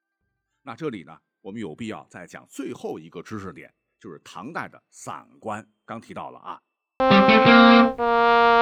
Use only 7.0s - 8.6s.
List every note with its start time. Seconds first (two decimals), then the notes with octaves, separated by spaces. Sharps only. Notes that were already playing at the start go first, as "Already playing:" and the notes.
Already playing: C4
7.11 G3
7.29 A3
7.46 A#3
8.00 A#3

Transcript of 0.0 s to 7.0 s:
那这里呢，我们有必要再讲最后一个知识点，就是唐代的散官，刚提到了啊。